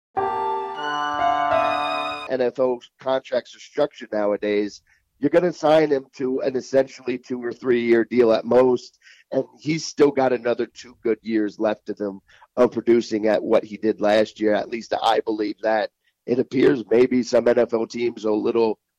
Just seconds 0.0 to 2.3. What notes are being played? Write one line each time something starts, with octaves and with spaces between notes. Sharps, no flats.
A#3 G4 A5
D3 F#6
F5 F#5
E5 D#6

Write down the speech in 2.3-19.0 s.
NFL contracts are structured nowadays. You're going to sign him to an essentially two or three year deal at most, and he's still got another two good years left of him of producing at what he did last year. At least I believe that. It appears maybe some NFL teams are a little